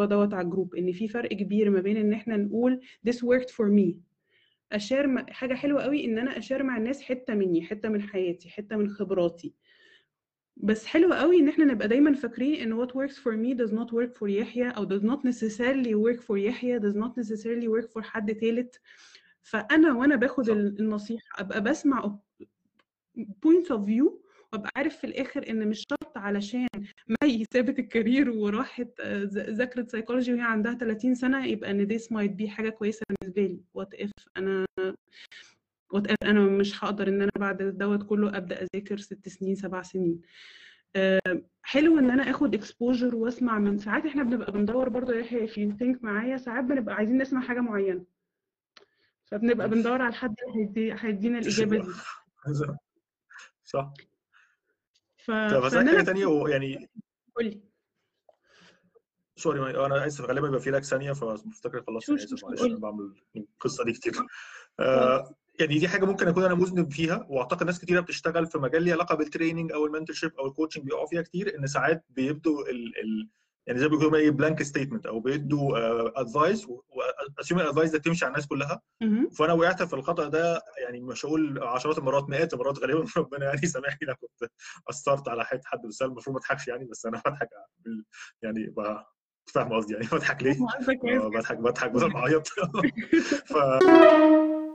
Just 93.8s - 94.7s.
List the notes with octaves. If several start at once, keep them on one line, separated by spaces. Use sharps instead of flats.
F#4
E4
E5
D#5
D#4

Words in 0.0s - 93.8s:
دوت على الجروب إن في فرق كبير ما بين إن إحنا نقول this worked for me. أشار مع- حاجة حلوة قوي إن أنا أشار مع الناس حتة مني حتة من حياتي حتة من خبراتي. بس حلو قوي إن إحنا نبقى دايما فاكرين إن what works for me does not work for يحيى أو does not necessarily work for يحيى does not necessarily work for حد تالت. فأنا وأنا باخد النصيحة أبقى بسمع points of view وأبقى عارف في الآخر إن مش شرط علشان مي سابت ال career وراحت آه، ذاكرت سايكولوجي وهي عندها 30 سنة يبقى إن this might be حاجة كويسة بالنسبة لي. What if أنا what if أنا مش هقدر إن أنا بعد دوت كله أبدأ أذاكر ست سنين سبع سنين. آه، حلو إن أنا آخد اكسبوجر وأسمع من ساعات إحنا بنبقى بندور برضه يا يحيى في ثينك معايا. ساعات بنبقى عايزين نسمع حاجة معينة. فبنبقى بندور على الحد اللي هيدي- هيدينا الإجابة دي. صح. ف... طب اسالك حاجة ثانية ويعني قول لي سوري ما- أنا آسف غالبا يبقى في لك ثانية فمفتكر خلصت أنا آسف معلش. أنا بعمل القصة دي كتير آه يعني دي حاجة ممكن أكون أنا مذنب فيها وأعتقد ناس كتيرة بتشتغل في مجال ليه علاقة بال training أو ال mentorship أو ال coaching بيقعوا فيها كتير إن ساعات بيبدوا ال ال يعني زي ما بيقولوا إيه blanket statement أو بيدوا advice و assume ال advice ده تمشي على الناس كلها. فأنا وقعت في الخطأ ده يعني مش هقول عشرات المرات مئات المرات غالبا ربنا يعني سامحني أنا كنت قصرت على حتة حد بس المفروض ما أضحكش يعني بس أنا بضحك يعني فاهم قصدي يعني؟ بضحك ليه؟ آه، بضحك بضحك بدل ما اعيط ف-